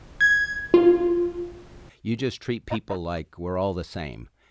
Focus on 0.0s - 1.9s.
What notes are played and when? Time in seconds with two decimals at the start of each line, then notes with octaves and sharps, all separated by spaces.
0.21 G#6
0.74 F4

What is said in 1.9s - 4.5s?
You just treat people like we're all the same,